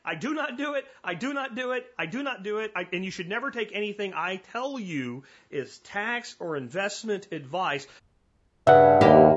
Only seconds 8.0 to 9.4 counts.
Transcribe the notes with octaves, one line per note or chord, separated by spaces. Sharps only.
G2 C#3 E5 F#5
D#2 A#3 E4 G4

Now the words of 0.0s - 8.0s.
I do not do it. I do not do it. I do not do it. I, and you should never take anything I tell you is tax or investment advice,